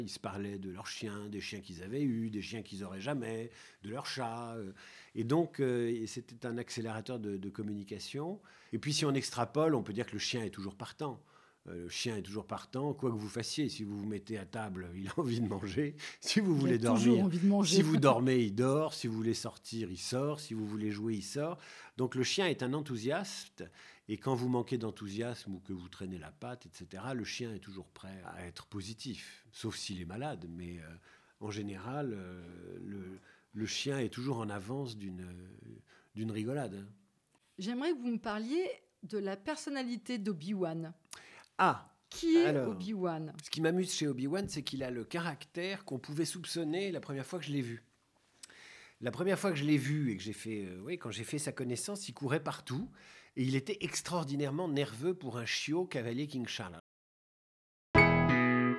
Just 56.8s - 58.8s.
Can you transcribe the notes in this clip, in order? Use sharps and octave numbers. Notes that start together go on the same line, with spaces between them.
E1 E4 G#4 C#7
B2